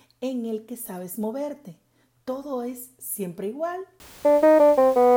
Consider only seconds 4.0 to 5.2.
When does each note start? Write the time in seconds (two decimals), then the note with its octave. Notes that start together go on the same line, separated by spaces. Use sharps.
4.25 D4
4.43 D#4
4.59 D4
4.77 C4
4.96 B3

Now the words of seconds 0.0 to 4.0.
en el que sabes moverte. Todo es siempre igual